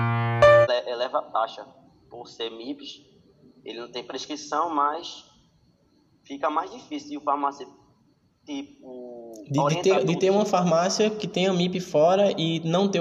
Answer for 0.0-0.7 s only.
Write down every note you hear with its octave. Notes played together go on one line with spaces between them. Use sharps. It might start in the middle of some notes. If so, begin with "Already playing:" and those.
Already playing: A#2
D5